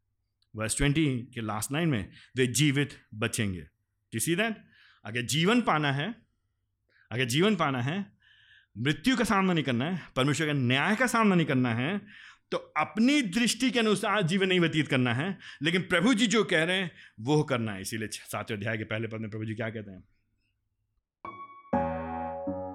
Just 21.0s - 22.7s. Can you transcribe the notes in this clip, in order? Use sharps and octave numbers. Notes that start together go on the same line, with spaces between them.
C#6
E2 C#5 F#5 G#5
F#2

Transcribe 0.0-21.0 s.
वर्स ट्वेंटी के लास्ट लाइन में, वे जीवित बचेंगे। यू सी दैट अगर जीवन पाना है, अगर जीवन पाना है, मृत्यु का सामना नहीं करना है, परमेश्वर का न्याय का सामना नहीं करना है तो अपनी दृष्टि के अनुसार जीवन नहीं व्यतीत करना है। लेकिन प्रभु जी जो कह रहे हैं, वो करना है। इसीलिए सातवें अध्याय के पहले पद में प्रभु जी क्या कहते हैं?